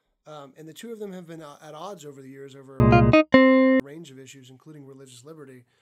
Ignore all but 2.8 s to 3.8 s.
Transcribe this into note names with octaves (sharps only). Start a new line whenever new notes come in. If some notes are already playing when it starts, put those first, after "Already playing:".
Already playing: C2 A#2 G#3
F4
D#4
C4